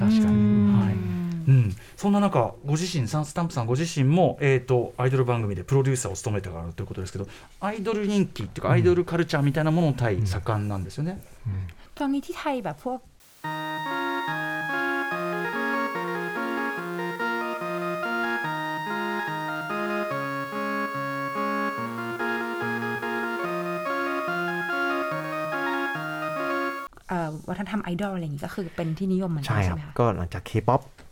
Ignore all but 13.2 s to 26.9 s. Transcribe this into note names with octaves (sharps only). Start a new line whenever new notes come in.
D#3 A#5
C#4
F4
D#3 G#5
C#4 F4
F3 D#5
G#4
A#4
A#3 C#4 G#4
C#5
F3 A#4
A#4
G#4
A#3 C#4 F4
G#4
F3
A#4
A#3 F4 A#4
D#5
F3 D#5
D#5
A#3 F4 F5
G#5
D#3 A#5
G#3 F4
G#5
D#3 A#5
F5
G#3 F4 D#5
D#5
C#3 C#5
G#3 C#4
C#3
G#3 C#4
A#2
F4
A#3 F4 G#4
F4
A#2 G#4
G#4
A#3 F4 G#4
F4
C#5
F3 D#5
D#5
C#4 F4 C#5
D#5
F3 F5
G#5
C#4 F4 F5
D#5
D#3 C#5
C#5
D#5
C#4 F4 G#5
A#5
G#5
D#3 F5
D#5
C#4 F4
C#5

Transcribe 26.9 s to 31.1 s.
เอ่อวัฒนธรรมไอดอลอะไรอย่างนี้ก็คือเป็นที่นิยมเหมือนกั ใช่ น ค ใช่ รับ ไหมคะ ก็หลังจาก K-POP